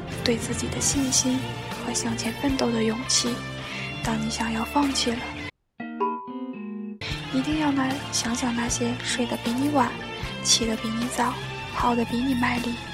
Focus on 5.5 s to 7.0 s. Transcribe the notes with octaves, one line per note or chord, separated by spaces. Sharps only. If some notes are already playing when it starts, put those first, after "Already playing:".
A#3 D#4 F5
G4 A5 B5
B3 C4
G#3 A#3 F#4